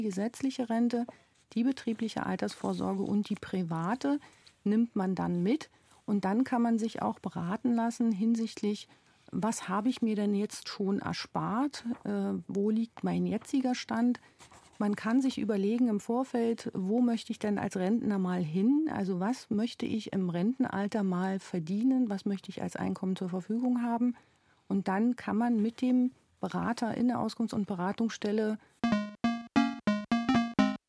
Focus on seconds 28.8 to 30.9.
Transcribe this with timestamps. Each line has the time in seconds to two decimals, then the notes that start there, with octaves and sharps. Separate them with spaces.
28.84 A#3
28.92 G#3
29.24 A#3
29.56 A#3 C#4
29.87 G#3
30.12 A#3
30.29 C4
30.35 A#3
30.59 G#3 C4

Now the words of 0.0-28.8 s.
gesetzliche Rente, die betriebliche Altersvorsorge und die private nimmt man dann mit. Und dann kann man sich auch beraten lassen hinsichtlich, was habe ich mir denn jetzt schon erspart, äh, wo liegt mein jetziger Stand, man kann sich überlegen im Vorfeld, wo möchte ich denn als Rentner mal hin? Also was möchte ich im Rentenalter mal verdienen? Was möchte ich als Einkommen zur Verfügung haben? Und dann kann man mit dem Berater in der Auskunfts- und Beratungsstelle